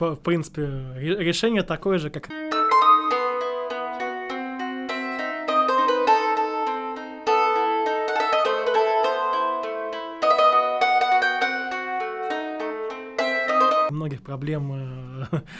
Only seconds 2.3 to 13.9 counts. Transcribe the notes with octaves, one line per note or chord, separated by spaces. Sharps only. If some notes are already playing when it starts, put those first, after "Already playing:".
Already playing: D#4
A3 E6
C6
D#4 D#6
B3 C6
E4
B3
F#4
C4
F#4
C4 E5
D#4
C4 D#5
C5
D#4
B4
D#4 A4
A4
C4
D#4
B3 A4
E4
D#4
F#5
A4 E5
D#5
A3 C5
B4
E4 A4
B3 C5
E4
A3
E4
B3 D#5
E5
D#5
F#4
B3 F#5
F#5
F#4
G5
C4 F#5
F#4
A3
D#4
A3
C4
C4 E5
D#4 D#5
C5
D#5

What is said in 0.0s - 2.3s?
в принципе, решение такое же, как